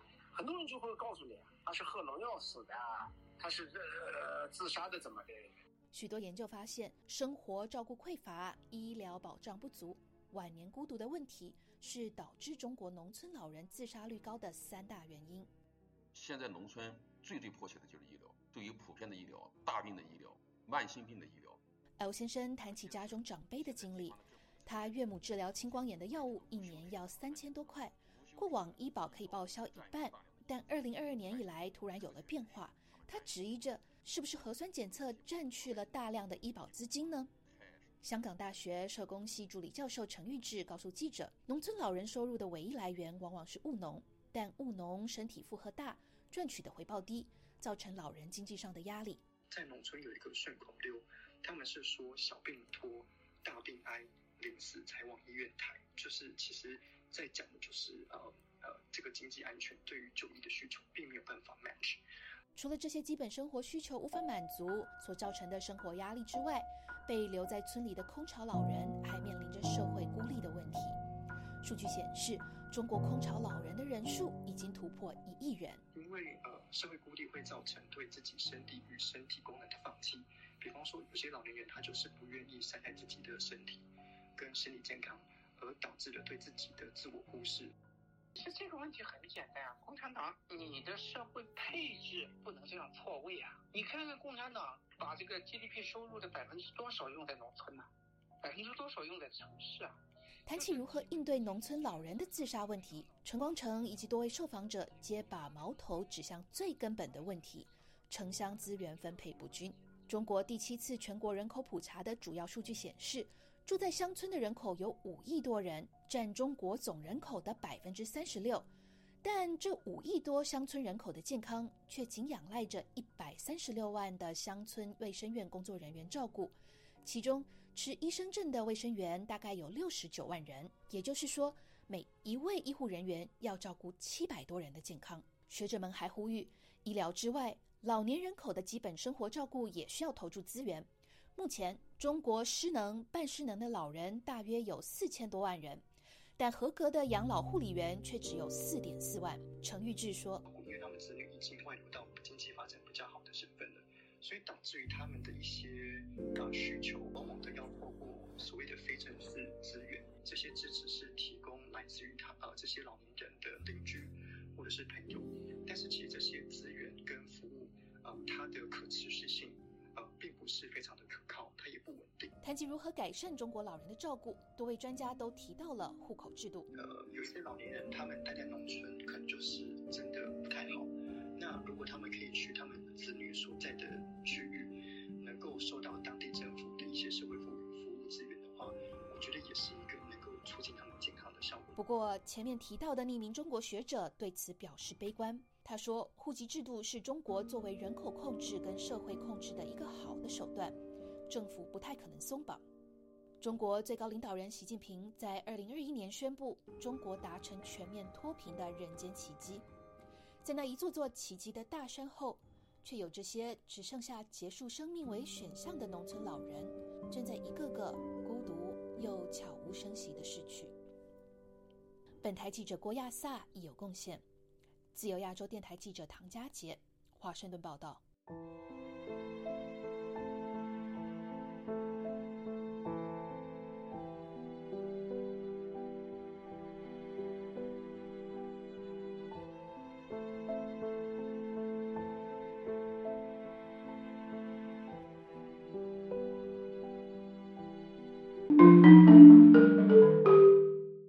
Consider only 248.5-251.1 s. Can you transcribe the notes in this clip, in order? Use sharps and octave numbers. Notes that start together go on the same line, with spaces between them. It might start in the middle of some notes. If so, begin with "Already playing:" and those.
Already playing: D4
F3 F4
F3 D#4
A3 D4
A3
G3 A#4
G3
A4
D#3
D#3 G4